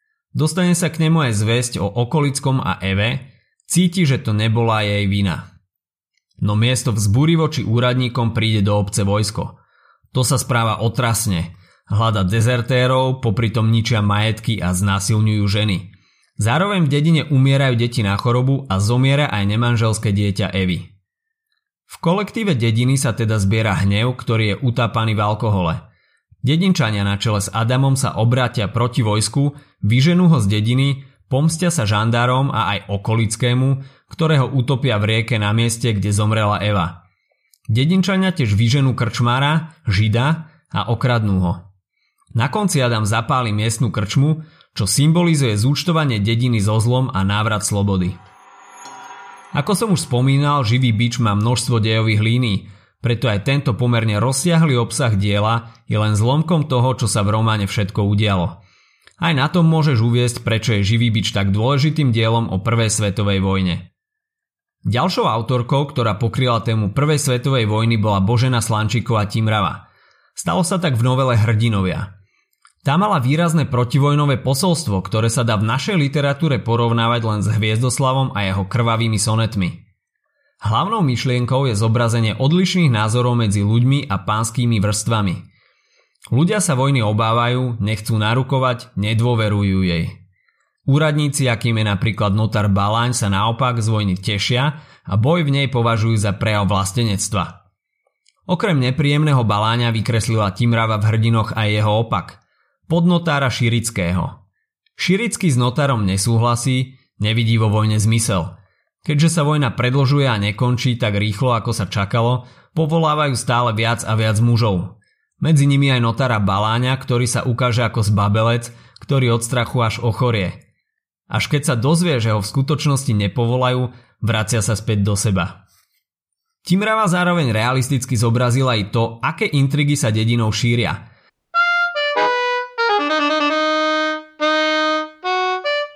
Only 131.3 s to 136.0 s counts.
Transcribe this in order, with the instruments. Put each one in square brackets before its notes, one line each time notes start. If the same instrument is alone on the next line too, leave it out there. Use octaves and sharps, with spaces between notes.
[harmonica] F5
D5
D#4 G#4 B4
A#4
G#4
D4
D#4
D4
D#4
D4
D#4
D#4
F#4
D5